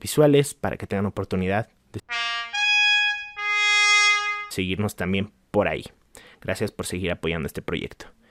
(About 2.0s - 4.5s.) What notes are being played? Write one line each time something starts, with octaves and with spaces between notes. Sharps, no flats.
A#3
G#5
G#4